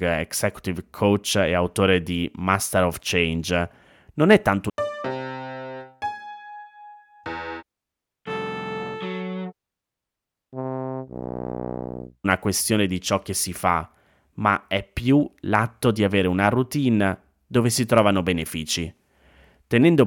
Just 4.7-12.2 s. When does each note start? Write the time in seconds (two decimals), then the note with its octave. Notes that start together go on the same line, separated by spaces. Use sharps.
4.78 D5
5.04 C3
6.02 G#5
7.26 E2
8.27 C2 F2 A4
9.02 F#3
10.54 C3
11.10 B1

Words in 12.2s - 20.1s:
una questione di ciò che si fa, ma è più l'atto di avere una routine dove si trovano benefici. Tenendo